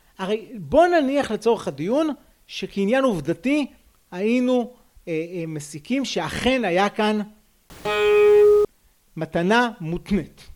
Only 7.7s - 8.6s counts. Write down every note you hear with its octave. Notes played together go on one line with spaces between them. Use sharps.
G#3